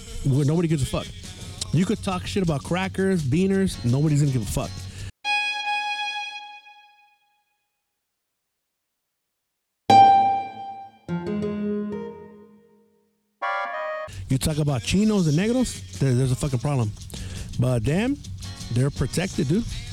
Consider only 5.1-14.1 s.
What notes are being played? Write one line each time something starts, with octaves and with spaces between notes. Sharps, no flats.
G#5
G#5
G5
F3
G#3
G#3
A#4
C#5 D5 F5 G5 B5 C#6
D#5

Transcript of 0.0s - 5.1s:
We're, nobody gives a fuck. You could talk shit about crackers, beaners. Nobody's gonna give a fuck.